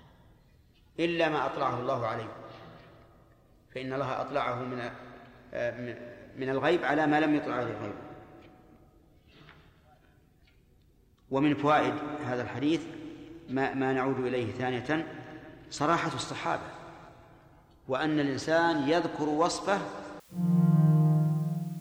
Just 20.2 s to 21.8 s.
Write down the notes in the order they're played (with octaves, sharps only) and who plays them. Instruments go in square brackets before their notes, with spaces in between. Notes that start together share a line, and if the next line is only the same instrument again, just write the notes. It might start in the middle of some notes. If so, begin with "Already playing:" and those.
[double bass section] D#3 F3